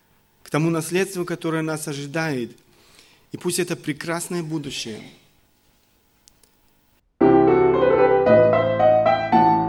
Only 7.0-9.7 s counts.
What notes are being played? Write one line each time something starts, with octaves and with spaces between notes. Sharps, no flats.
C2 C3 E3 E4 G4
F#4 A4
C5
B4
A4
G4 B4
A1 A2 E3 B4 D#5
C5 E5
D#5 F#5
E5 G5
A1 A2 E3 F#5 A5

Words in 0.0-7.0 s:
к тому наследству, которое нас ожидает– и пусть это прекрасное будущее